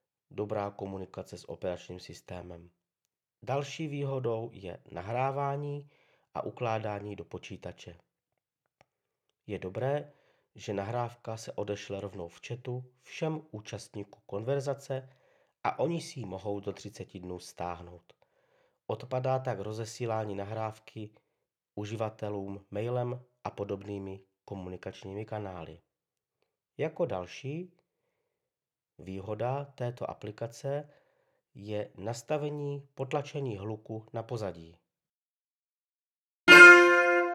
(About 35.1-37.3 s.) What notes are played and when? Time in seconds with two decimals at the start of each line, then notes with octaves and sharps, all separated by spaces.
36.48 F4 C5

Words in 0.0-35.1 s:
dobrá komunikace s operačním systémem. Další výhodou je nahrávání a ukládání do počítače. Je dobré, že nahrávka se odešle rovnou v chatu všem účastníkům konverzace a oni si ji mohou do 30 dnů stáhnout. Odpadá tak rozesílání nahrávky uživatelům mailem a podobnými komunikačními kanály. Jako další výhoda této aplikace je nastavení potlačení hluku na pozadí.